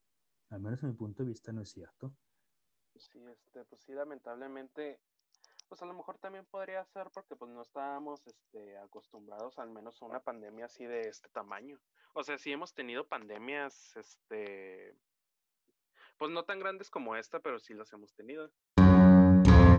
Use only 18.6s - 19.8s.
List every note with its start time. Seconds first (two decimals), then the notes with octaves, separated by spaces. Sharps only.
18.78 F#2
19.45 D1 F2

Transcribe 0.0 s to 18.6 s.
Al menos en mi punto de vista no es cierto. Sí, este, pues sí, lamentablemente, pues a lo mejor también podría ser porque pues no estábamos este, acostumbrados al menos a una pandemia así de este tamaño. O sea, sí hemos tenido pandemias, este, pues no tan grandes como esta, pero sí las hemos tenido.